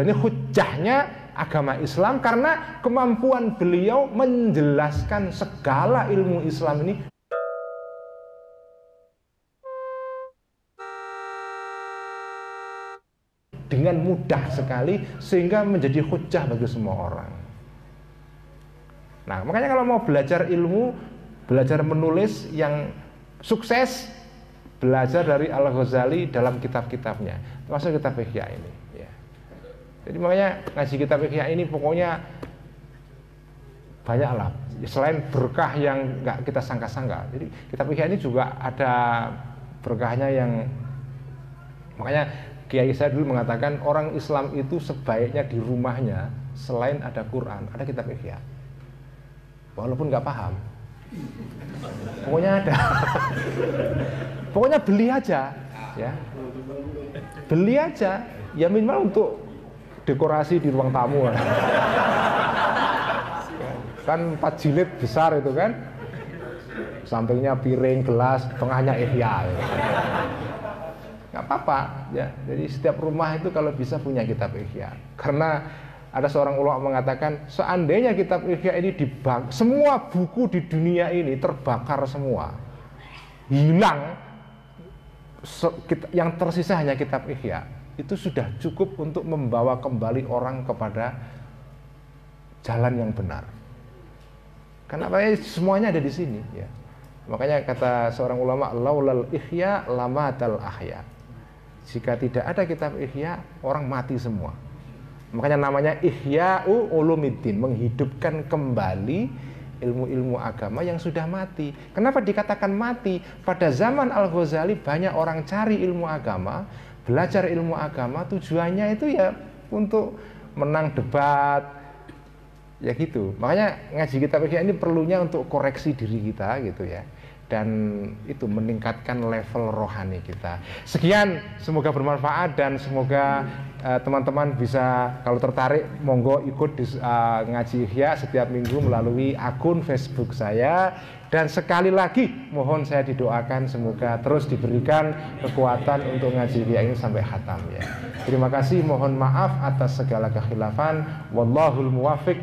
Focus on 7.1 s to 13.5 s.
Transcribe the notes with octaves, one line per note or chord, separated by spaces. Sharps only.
B4 C#5 D5 E5 D#6 F6
C5
G4 A#4 E6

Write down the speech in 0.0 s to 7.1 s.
ini hujahnya agama Islam karena kemampuan beliau menjelaskan segala ilmu Islam ini